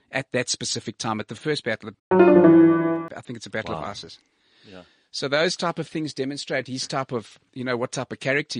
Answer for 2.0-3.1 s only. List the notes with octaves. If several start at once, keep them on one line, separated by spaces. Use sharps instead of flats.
F#3
F4
D4
F3
E3